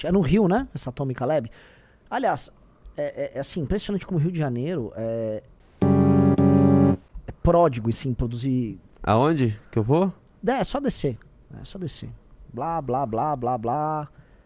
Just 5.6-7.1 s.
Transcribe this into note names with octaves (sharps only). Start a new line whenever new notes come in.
F#2 C#3 G3
F#2 C#3 G3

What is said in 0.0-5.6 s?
É no Rio, né? Essa Atomica Lab. Aliás, é, é- é assim, impressionante como o Rio de Janeiro é,